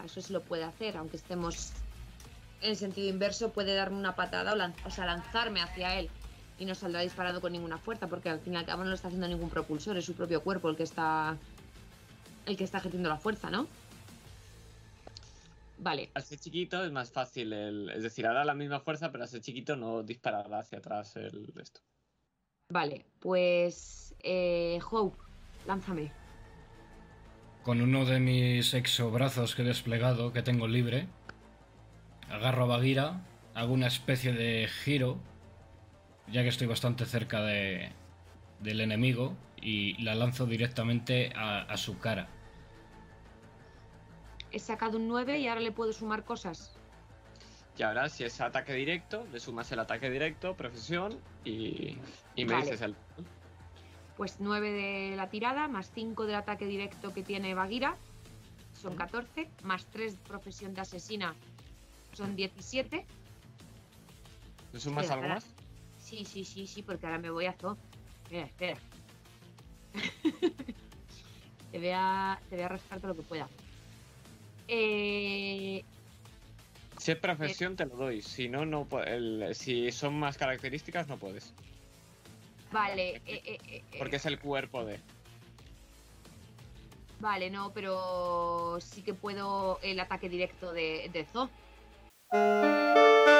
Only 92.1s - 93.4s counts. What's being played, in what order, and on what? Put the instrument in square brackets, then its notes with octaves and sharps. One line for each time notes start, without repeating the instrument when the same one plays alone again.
[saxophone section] G#3 [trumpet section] F5
[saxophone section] D4
[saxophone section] A4 [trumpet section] D5
[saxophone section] D4